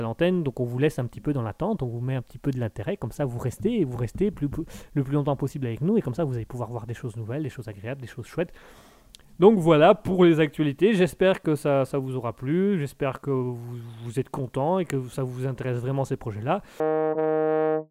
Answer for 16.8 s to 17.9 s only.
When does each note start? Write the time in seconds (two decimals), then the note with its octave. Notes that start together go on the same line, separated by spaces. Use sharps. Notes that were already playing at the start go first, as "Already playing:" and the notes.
Already playing: D#3
17.15 D#3